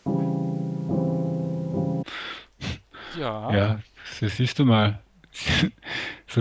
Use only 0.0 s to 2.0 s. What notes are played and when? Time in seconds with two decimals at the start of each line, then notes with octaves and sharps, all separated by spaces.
0.06 C#3 E3 G3 C4
0.89 C#3 E3 G3 C4
1.72 C#3 E3 G3 C4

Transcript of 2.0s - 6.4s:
ja. Ja, das siehst du mal. so